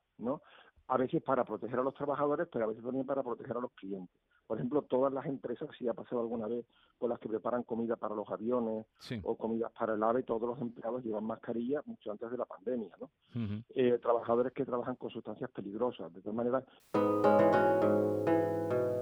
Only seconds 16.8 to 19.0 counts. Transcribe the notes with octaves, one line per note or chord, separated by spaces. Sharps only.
G#2 B3
G#3 C#4
E3
C#4 F#4
G#2
E3
B2